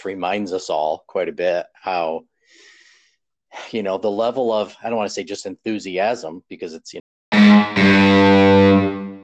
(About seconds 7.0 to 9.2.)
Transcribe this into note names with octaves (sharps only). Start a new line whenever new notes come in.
G#2
G2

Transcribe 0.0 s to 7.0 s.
reminds us all quite a bit how, you know, the level of, I don't want to say just enthusiasm because it's, you